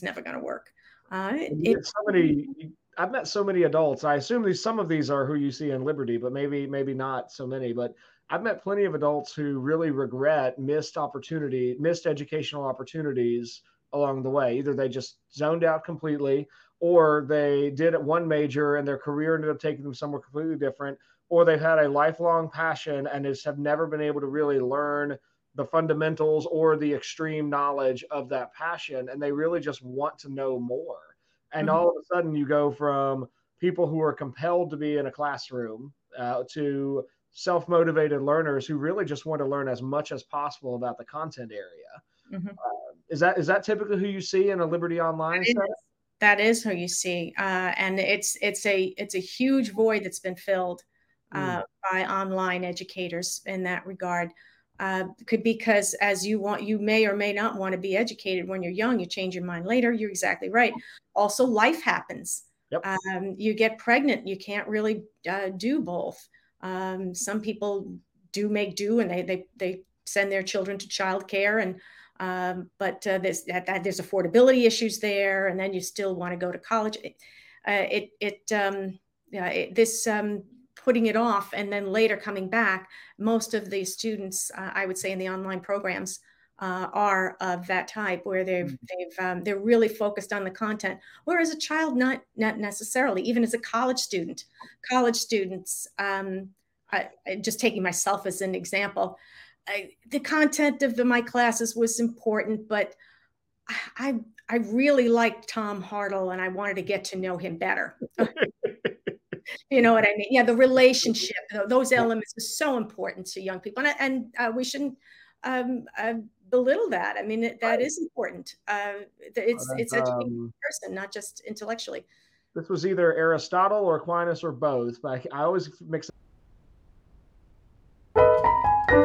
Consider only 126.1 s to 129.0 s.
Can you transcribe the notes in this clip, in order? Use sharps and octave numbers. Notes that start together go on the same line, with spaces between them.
A4 B4 D#5 B5
A#5 B5
G#5
D4 B4 A#6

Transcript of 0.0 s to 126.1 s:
never going to work. Uh, it, so many. I've met so many adults. I assume these some of these are who you see in Liberty, but maybe maybe not so many. But I've met plenty of adults who really regret missed opportunity, missed educational opportunities along the way. Either they just zoned out completely, or they did one major and their career ended up taking them somewhere completely different, or they've had a lifelong passion and just have never been able to really learn the fundamentals or the extreme knowledge of that passion and they really just want to know more and mm-hmm. all of a sudden you go from people who are compelled to be in a classroom uh, to self-motivated learners who really just want to learn as much as possible about the content area mm-hmm. uh, is that is that typically who you see in a liberty online that is, that is who you see uh, and it's it's a it's a huge void that's been filled mm. by online educators in that regard uh, could because as you want you may or may not want to be educated when you're young you change your mind later you're exactly right also life happens yep. um, you get pregnant you can't really uh, do both um, some people do make do and they they, they send their children to childcare and um, but uh, there's that, that, there's affordability issues there and then you still want to go to college it uh, it, it um, yeah, it, this um, putting it off and then later coming back, most of the students, uh, I would say, in the online programs uh, are of that type where they've mm-hmm. they've um, they're really focused on the content. Whereas a child, not not necessarily, even as a college student, college students. Um, I, just taking myself as an example, I, the content of the, my classes was important, but I I really liked Tom Hartl and I wanted to get to know him better. you know what I mean? Yeah, the relationship, those elements are so important to young people, and, and uh, we shouldn't um, uh, belittle that. I mean, that right. is important. Uh, it's it's educating um, person, not just intellectually. This was either Aristotle or Aquinas or both, but I, I, always mix